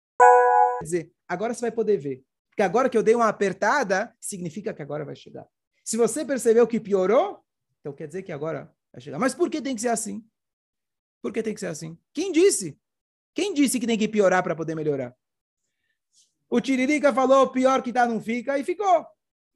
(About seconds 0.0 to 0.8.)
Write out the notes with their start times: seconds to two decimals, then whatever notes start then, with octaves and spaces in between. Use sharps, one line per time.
0.20 B4 F#5 G#5